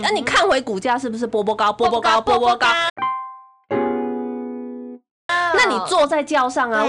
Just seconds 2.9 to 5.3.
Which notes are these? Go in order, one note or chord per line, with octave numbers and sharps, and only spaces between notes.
G5 C6
B3 C#4 F4 G4 G#4 C#5